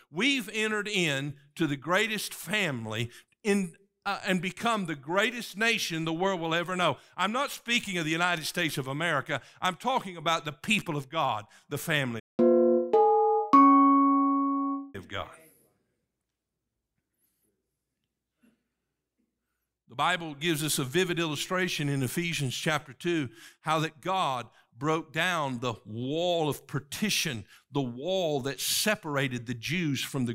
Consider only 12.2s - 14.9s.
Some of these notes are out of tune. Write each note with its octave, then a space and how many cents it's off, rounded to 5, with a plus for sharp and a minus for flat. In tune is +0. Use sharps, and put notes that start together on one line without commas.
A#3 +30 F4 +10 C5 -45
A4 +0 D#5 +0 G#5 +0
C#4 +0 C#6 +0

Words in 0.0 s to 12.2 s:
We've entered in to the greatest family in uh, and become the greatest nation the world will ever know. I'm not speaking of the United States of America. I'm talking about the people of God, the family